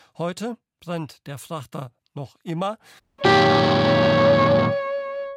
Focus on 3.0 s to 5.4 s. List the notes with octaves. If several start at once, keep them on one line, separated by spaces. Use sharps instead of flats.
F#2 A#2 D#3 G4 C#5